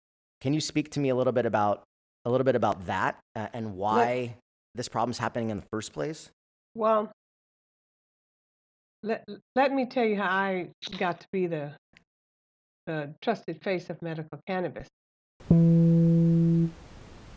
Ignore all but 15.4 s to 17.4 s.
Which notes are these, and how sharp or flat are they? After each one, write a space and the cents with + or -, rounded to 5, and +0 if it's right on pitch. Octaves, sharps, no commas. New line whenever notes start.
E3 +20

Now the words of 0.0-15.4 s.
can you speak to me a little bit about a little bit about that uh, and why this problem's happening in the first place? Well, let, let me tell you how I got to be the, the trusted face of medical cannabis.